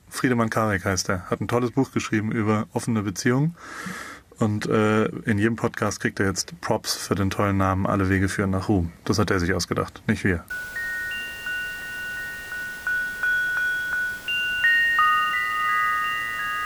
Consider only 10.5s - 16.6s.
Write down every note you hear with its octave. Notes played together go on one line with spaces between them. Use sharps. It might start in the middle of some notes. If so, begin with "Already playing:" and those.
Already playing: F#6
A#6
F7
F#6
A#6
A#6
F#6
F#6
F#6
F#6
F#6
F7
A#6
D#6
B6
G#6
F7
G#6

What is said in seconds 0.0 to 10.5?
Friedemann Karek heißt er. Hat ein tolles Buch geschrieben über offene Beziehungen. Und äh, in jedem Podcast kriegt er jetzt Props für den tollen Namen Alle Wege führen nach Ruhm. Das hat er sich ausgedacht, nicht wir.